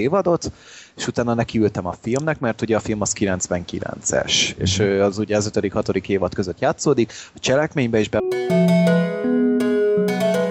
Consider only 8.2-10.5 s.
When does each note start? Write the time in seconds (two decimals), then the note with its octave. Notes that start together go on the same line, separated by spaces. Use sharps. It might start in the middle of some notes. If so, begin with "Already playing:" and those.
Already playing: F#4
8.32 B3
8.50 F3 A3
8.68 A3
8.87 G#3 B4
9.24 B3
9.60 G#3 G#4
9.97 F#3
10.08 B3
10.20 A3
10.34 G#3 B4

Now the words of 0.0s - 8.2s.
évadot, és utána nekiültem a filmnek, mert ugye a film az 99-es, és mhm. az ugye az 5 hatodik évad között játszódik, a cselekménybe is be